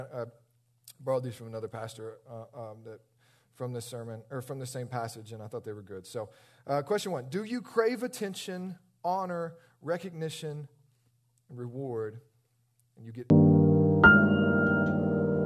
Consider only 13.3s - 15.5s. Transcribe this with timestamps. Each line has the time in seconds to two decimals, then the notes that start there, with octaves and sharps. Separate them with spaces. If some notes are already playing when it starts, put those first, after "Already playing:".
Already playing: G2 D#3 A#3 D4
14.04 F6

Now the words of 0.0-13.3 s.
I borrowed these from another pastor uh, um, that from this sermon or from the same passage, and I thought they were good. So, uh, question one: Do you crave attention, honor, recognition, reward, and you get